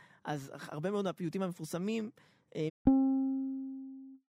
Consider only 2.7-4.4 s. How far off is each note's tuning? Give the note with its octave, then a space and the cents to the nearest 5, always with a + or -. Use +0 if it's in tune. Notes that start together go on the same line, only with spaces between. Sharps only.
C4 +35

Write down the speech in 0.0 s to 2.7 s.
אז הרבה מאוד מהפיוטים המפורסמים אה,